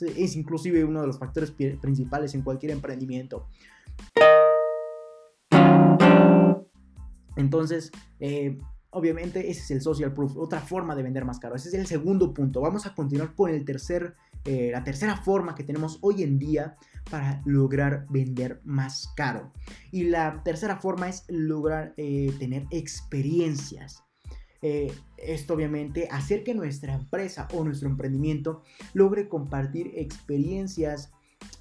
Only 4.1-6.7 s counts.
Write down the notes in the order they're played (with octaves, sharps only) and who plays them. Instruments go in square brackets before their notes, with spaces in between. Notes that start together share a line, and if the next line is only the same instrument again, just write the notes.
[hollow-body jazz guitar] A#4 D#5
D#3 F#3 C#4 F4
F3 G3 C#4 D4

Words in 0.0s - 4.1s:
es inclusive uno de los factores principales en cualquier emprendimiento.